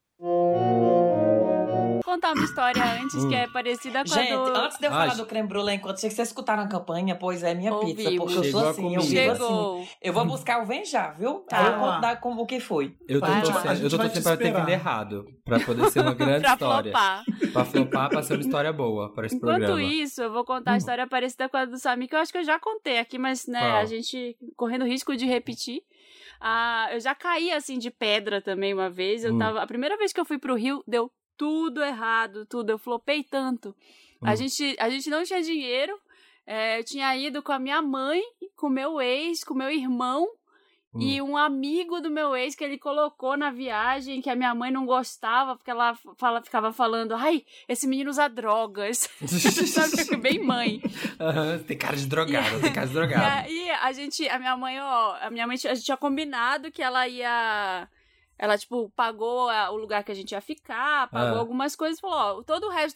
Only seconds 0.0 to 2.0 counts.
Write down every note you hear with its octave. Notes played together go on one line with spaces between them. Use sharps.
F3 F4
A#2 F#4
F3 F4
A2 D#4
F#3 D#4
A#2 F#4